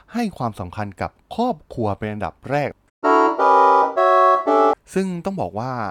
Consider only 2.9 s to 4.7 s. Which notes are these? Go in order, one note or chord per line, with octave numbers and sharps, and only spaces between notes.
D4 E4 F#4 A4 A#5 F6
C#4 G4 A#4 B4 D#5
F#4 C#5 E5
C#4 D4 G4 A4 E5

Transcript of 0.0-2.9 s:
ให้ความสำคัญกับครอบครัวเป็นอันดับแรก